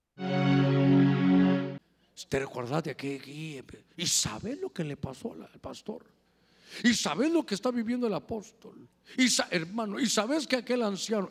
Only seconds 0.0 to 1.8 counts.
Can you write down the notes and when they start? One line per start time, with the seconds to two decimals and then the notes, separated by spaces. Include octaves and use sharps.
0.16 C#3 F#3 C#4 F#5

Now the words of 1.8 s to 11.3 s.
¿Te recordás de aquí? ¿Y sabes lo que le pasó al pastor? ¿Y sabes lo que está viviendo el apóstol? Y hermano, ¿y sabes que aquel anciano?